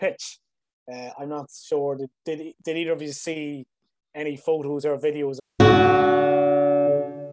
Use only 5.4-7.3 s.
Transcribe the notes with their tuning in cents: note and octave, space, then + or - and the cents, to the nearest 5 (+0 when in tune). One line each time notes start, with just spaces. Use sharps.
D3 -35 F#4 +0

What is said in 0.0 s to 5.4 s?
pitch. Uh, I'm not sure. Did, did did either of you see any photos or videos